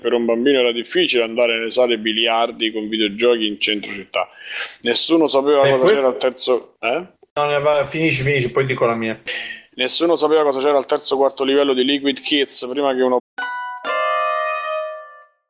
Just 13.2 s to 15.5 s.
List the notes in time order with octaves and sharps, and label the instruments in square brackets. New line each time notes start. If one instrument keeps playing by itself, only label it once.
[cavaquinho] F#5 B5
[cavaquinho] C5 D5 F5 [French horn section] D#5